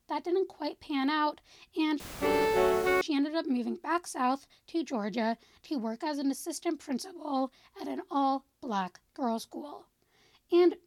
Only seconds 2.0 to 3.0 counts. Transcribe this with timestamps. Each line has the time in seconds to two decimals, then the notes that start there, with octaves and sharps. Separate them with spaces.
2.21 F#2 E3 G3 D4 A4
2.52 F#3 A3 C#4 F#4
2.84 C#4 F#4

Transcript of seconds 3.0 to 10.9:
she ended up moving back south to Georgia to work as an assistant principal at an all black girls' school. And